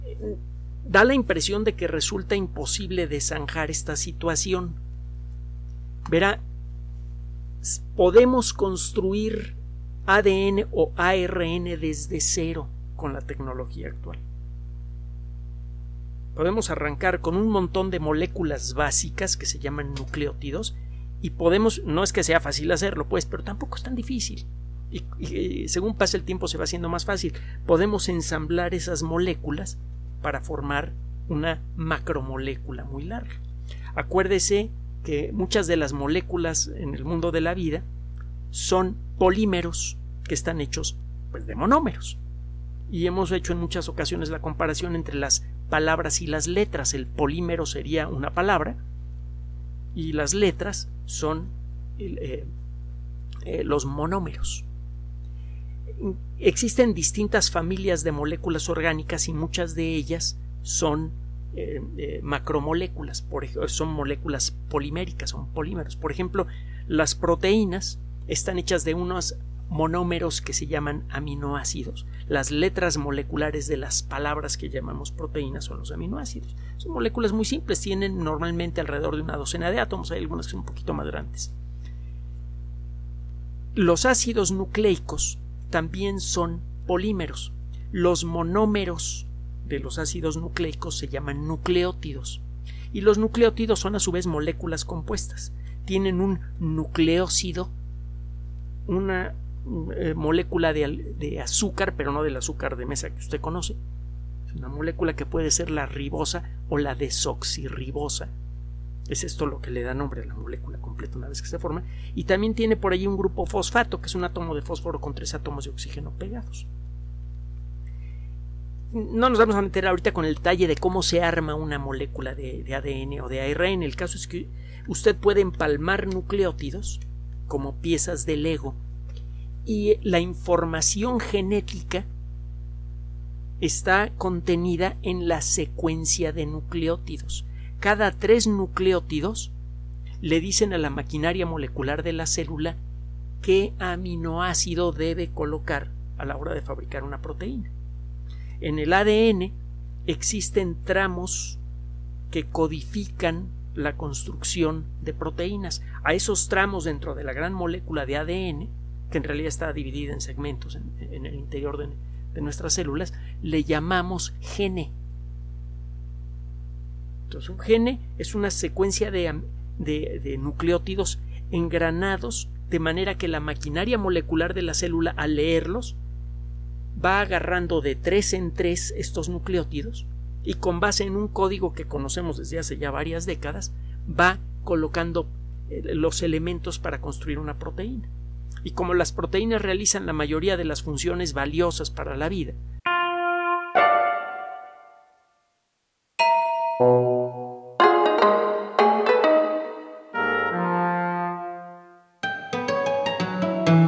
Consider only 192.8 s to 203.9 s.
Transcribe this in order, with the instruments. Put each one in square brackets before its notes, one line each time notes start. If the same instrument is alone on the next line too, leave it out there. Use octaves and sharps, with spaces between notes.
[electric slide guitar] F4
[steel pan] D5 F5 F#5
[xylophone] E5 A#5 D#7
[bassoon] B2
[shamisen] F4 F#4 G#4
D#4
G#3 A#4
A3 G#4
A4 B4
D#4
[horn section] G#2 G3 A#3 A4 A#4 A#5
F3
[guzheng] G5
B3
C#5
G#5
A#5
F#3
E4
E3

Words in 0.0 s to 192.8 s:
da la impresión de que resulta imposible desanjar esta situación. Verá, podemos construir ADN o ARN desde cero con la tecnología actual podemos arrancar con un montón de moléculas básicas que se llaman nucleótidos y podemos, no es que sea fácil hacerlo, pues, pero tampoco es tan difícil. Y, según pasa el tiempo se va haciendo más fácil. Podemos ensamblar esas moléculas para formar una macromolécula muy larga. Acuérdese que muchas de las moléculas en el mundo de la vida son polímeros que están hechos pues, de monómeros. Y hemos hecho en muchas ocasiones la comparación entre las palabras y las letras. El polímero sería una palabra y las letras son eh, eh, los monómeros. Existen distintas familias de moléculas orgánicas y muchas de ellas son eh, macromoléculas, por ejemplo, son moléculas poliméricas, son polímeros. Por ejemplo, las proteínas están hechas de unos monómeros que se llaman aminoácidos. Las letras moleculares de las palabras que llamamos proteínas son los aminoácidos. Son moléculas muy simples, tienen normalmente alrededor de una docena de átomos, hay algunas que son un poquito más grandes. Los ácidos nucleicos también son polímeros. Los monómeros de los ácidos nucleicos se llaman nucleótidos. Y los nucleótidos son a su vez moléculas compuestas. Tienen un nucleócido, una eh, molécula de, azúcar, pero no del azúcar de mesa que usted conoce. Es una molécula que puede ser la ribosa o la desoxirribosa. Es esto lo que le da nombre a la molécula completa una vez que se forma. Y también tiene por ahí un grupo fosfato, que es un átomo de fósforo con tres átomos de oxígeno pegados. No nos vamos a meter ahorita con el detalle de cómo se arma una molécula de, de ADN o de ARN. El caso es que usted puede empalmar nucleótidos como piezas de Lego y la información genética está contenida en la secuencia de nucleótidos. Cada tres nucleótidos le dicen a la maquinaria molecular de la célula qué aminoácido debe colocar a la hora de fabricar una proteína. En el ADN existen tramos que codifican la construcción de proteínas. A esos tramos dentro de la gran molécula de ADN, que en realidad está dividida en segmentos en, el interior de, de nuestras células, le llamamos gene. Entonces, un gene es una secuencia de, de, nucleótidos engranados de manera que la maquinaria molecular de la célula al leerlos va agarrando de tres en tres estos nucleótidos y con base en un código que conocemos desde hace ya varias décadas va colocando eh, los elementos para construir una proteína. Y como las proteínas realizan la mayoría de las funciones valiosas para la vida,